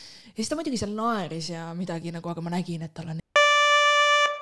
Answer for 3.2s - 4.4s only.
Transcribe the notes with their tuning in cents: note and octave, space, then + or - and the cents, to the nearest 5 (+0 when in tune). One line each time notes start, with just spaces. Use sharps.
D5 -5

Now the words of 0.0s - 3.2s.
ja siis ta muidugi seal naeris ja midagi nagu, aga ma nägin, et tal on